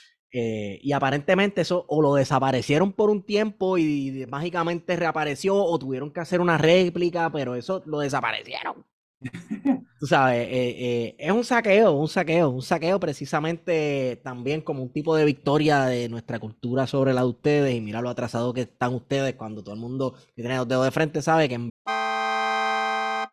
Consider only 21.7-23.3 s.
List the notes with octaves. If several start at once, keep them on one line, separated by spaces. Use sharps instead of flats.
A3 G5 C6 D#6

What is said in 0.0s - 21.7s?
Eh, y aparentemente eso o lo desaparecieron por un tiempo y mágicamente reapareció o tuvieron que hacer una réplica, pero eso lo desaparecieron. Tú sabes, eh, eh, es un saqueo, un saqueo, un saqueo precisamente también como un tipo de victoria de nuestra cultura sobre la de ustedes y mira lo atrasado que están ustedes cuando todo el mundo que tiene los dedos de frente sabe que en